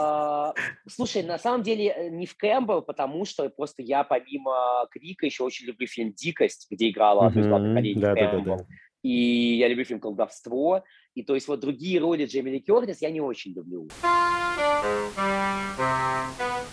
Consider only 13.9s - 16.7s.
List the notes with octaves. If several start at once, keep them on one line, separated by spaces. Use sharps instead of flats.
F4
D4
G#2
G3
C3
B3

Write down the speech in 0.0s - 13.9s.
А, слушай, на самом деле Нив Кэмпбелл, потому что просто я помимо Крика еще очень люблю фильм «Дикость», где играла одну из главных ролей Кэмпбелл. И я люблю фильм «Колдовство». И то есть вот другие роли Джейми Ли Кертис я не очень люблю.